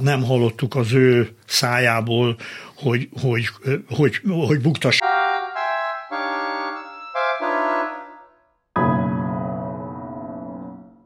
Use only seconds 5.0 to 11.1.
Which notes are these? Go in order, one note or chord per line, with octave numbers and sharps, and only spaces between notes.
F#4 G4 F5 G5 A#5
E5 G5 G#5 C6 E6
D4 D#4 G4 C#5 F5 C#6
E6
C5 E5 F5 G#5 C6 D6
D4 D#4 F4 B4 C#5 E5
F#1 B1 C#3 B5 D#6 G#6